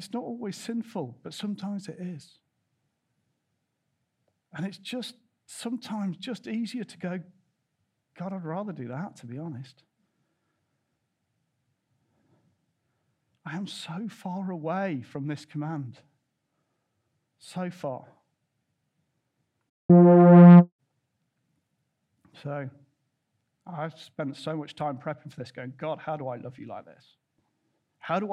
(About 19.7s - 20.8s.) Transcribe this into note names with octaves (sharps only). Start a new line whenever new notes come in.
F3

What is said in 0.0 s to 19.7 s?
it's not always sinful, but sometimes it is. And it's just sometimes just easier to go, God, I'd rather do that, to be honest. I am so far away from this command. So far.